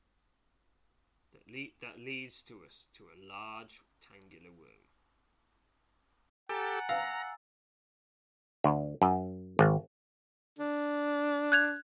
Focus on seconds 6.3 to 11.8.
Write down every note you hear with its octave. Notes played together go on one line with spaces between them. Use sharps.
G4 A4 F#5 G#5 A#5 A6
F5 A#5 E6
D2
F#2
G#1
D4
F#6 G#6 F7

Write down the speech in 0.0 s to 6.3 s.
that, le- that leads to us to a large rectangular room.